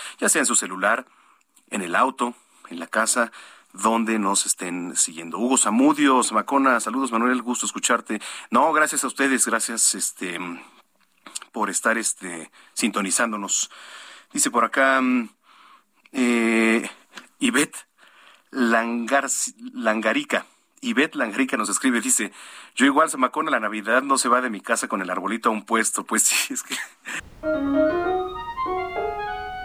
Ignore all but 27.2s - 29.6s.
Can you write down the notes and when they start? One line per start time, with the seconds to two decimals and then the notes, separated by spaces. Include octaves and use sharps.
27.43 D#4 F6
27.53 C#4 D#6
27.64 C#4 D#6
27.74 D#4 F6
27.84 F#6
27.89 F4
27.95 F6
28.04 F#4 D#6
28.15 D#6
28.25 D#6
28.34 A#5
28.45 A#5
28.56 C6
28.66 F#4 C#6
28.76 F5
28.87 F5
28.96 G#4
29.17 G#5
29.26 F#5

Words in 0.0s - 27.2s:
ya sea en su celular, en el auto, en la casa, donde nos estén siguiendo. Hugo Zamudio, Zamacona, saludos Manuel, gusto escucharte. No, gracias a ustedes, gracias este por estar este sintonizándonos. Dice por acá eh, Ivette Langar, Langarica. Ivette Langarica nos escribe, dice, yo igual Zamacona la Navidad no se va de mi casa con el arbolito a un puesto. Pues sí, es que,